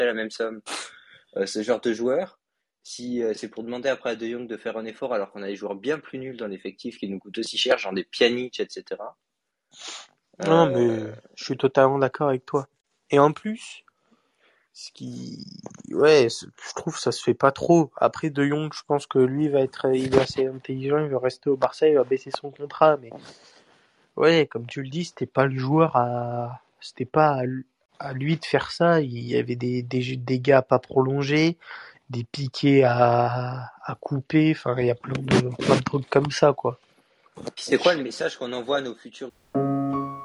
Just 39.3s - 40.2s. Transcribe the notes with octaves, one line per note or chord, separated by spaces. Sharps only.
C#3
C#6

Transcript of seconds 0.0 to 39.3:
la même somme. Euh, ce genre de joueur, si euh, c'est pour demander après à De Jong de faire un effort, alors qu'on a des joueurs bien plus nuls dans l'effectif qui nous coûtent aussi cher, genre des Pjanic, etc. Non, Euh, mais je suis totalement d'accord avec toi. Et en plus, ce qui, ouais, je trouve que ça se fait pas trop. Après De Jong, je pense que lui va être, il est assez intelligent, il va rester au Barça, il va baisser son contrat, mais ouais, comme tu le dis, c'était pas le joueur à, c'était pas à, lui- de faire ça. Il y avait des, des, des gars à pas prolonger, des piquets à, à couper, enfin, il y a plein de, plein de trucs comme ça, quoi. C'est quoi le message qu'on envoie à nos futures